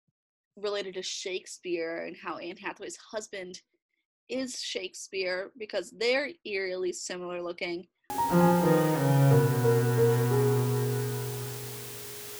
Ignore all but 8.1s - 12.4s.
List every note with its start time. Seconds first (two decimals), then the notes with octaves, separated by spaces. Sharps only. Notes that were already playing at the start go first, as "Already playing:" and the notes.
Already playing: G#5
8.18 A#5
8.30 F3
8.41 G#5
8.63 D#3 B4
8.96 C#3
9.30 B2 A#4
9.64 A#4
9.98 A#4
10.31 G#4